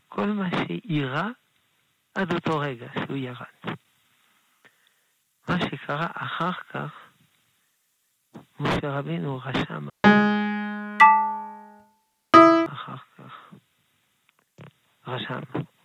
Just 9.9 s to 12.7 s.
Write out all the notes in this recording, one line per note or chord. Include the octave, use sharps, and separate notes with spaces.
G#3
A5 D6 B6
E4 D#6